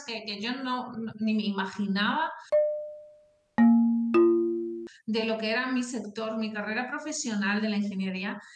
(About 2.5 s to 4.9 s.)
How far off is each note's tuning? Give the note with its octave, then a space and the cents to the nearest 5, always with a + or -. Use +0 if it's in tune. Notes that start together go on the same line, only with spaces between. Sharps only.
D5 +40
A#3 -10
F4 -30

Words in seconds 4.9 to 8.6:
de lo que era mi sector, mi carrera profesional de la ingeniería.